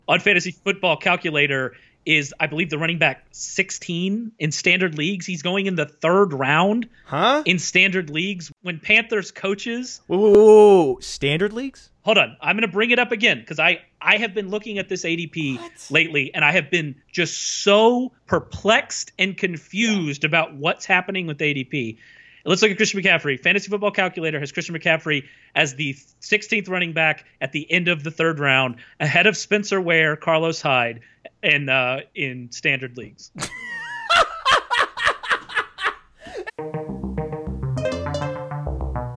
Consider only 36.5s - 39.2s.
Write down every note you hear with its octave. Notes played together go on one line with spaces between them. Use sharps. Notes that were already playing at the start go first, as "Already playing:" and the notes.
D#3
D#3
C2
C2
D#3
D#3
C2
C3
F2 D#5
C5
F2 D5
D3
D5
D3 C5
D3
D3
C2
C2
B2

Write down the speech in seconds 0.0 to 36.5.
On fantasy football calculator is I believe the running back 16 in standard leagues. He's going in the third round huh? in standard leagues. When Panthers coaches whoa, whoa, whoa. standard leagues? Hold on i'm going to bring it up again because i i have been looking at this adp what? lately and i have been just so perplexed and confused yeah. about what's happening with adp let's look at christian mccaffrey fantasy football calculator has christian mccaffrey as the 16th running back at the end of the third round ahead of spencer ware carlos hyde and uh, in standard leagues